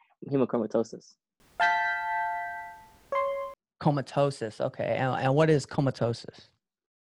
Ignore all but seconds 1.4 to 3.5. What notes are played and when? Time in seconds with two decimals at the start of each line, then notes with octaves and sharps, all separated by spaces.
1.60 F5 A5 G6 B6
3.12 C#5 C6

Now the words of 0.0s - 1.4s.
hemochromatosis.